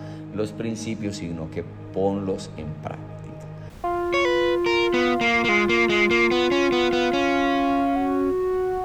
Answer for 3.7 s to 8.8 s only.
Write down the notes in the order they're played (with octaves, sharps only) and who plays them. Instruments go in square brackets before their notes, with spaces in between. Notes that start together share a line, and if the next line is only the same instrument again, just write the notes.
[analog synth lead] F4
[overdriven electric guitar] C#5
B4
A#4
B3
A#3
A#3
[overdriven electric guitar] G#3 [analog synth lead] F4
[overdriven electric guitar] A#3
G#3
A#3
B3
C#4
B3
B3
C#4
[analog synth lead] F#4